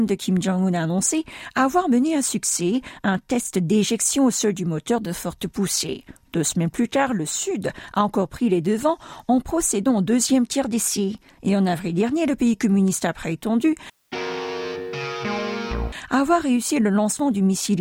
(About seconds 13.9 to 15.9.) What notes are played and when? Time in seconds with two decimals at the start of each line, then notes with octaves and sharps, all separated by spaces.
14.13 F2 F#4 A#4
14.94 C#3
15.24 A#2 G#3
15.71 A#1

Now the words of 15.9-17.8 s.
avoir réussi le lancement du missile